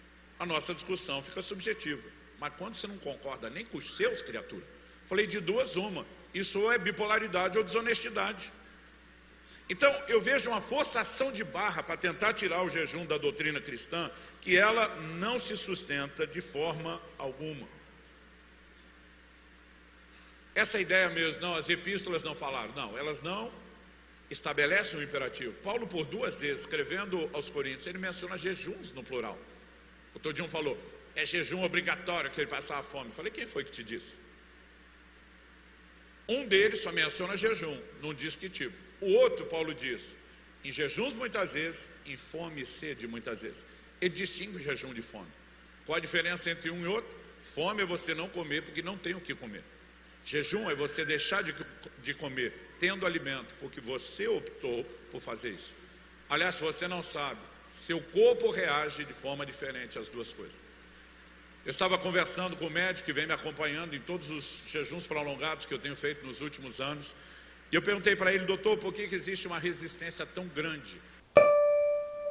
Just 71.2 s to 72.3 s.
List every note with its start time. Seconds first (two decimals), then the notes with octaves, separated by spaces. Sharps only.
71.37 D5